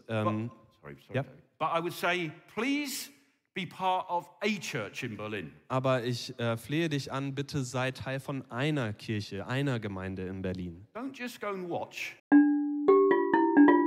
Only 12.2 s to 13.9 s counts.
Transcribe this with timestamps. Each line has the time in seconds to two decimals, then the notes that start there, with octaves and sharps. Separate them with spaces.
12.32 D4
12.88 G4
13.11 F4
13.34 E4
13.57 D4
13.68 F4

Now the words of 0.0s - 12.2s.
Ähm, Sorry, sorry. Yep. David. But I would say, please be part of a church in Berlin. aber ich äh, flehe dich an, bitte sei Teil von einer Kirche, einer Gemeinde in Berlin. Don't just go and watch,